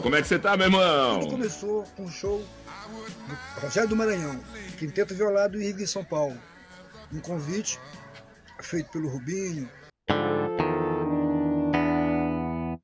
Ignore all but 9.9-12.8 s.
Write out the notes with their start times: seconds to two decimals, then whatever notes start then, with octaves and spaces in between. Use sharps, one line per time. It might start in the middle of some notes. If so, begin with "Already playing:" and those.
10.10 G#2 D3 F3 G3 A4
10.59 E2 D#3
11.05 D4
11.74 E2 B3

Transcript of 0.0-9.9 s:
Como é que você tá, meu irmão? Tudo começou com um show do Rogério do Maranhão, Quinteto Violado e Rig em São Paulo. Um convite feito pelo Rubinho,